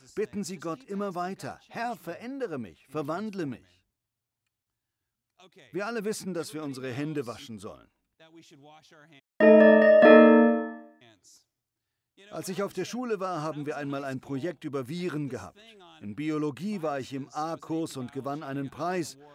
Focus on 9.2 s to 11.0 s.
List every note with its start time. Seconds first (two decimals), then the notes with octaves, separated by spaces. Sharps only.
9.40 A3 D#4 A4 D#5
9.60 D5
9.82 D#5
10.02 A#3 D#4 A4 D5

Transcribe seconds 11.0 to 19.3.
Als ich auf der Schule war, haben wir einmal ein Projekt über Viren gehabt. In Biologie war ich im A-Kurs und gewann einen Preis,